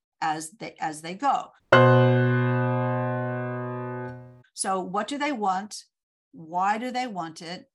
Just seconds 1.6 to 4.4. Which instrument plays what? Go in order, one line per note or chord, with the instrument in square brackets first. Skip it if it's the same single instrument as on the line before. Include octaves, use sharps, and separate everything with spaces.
[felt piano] B2 C5 F#6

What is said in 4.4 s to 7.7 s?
So what do they want? Why do they want it?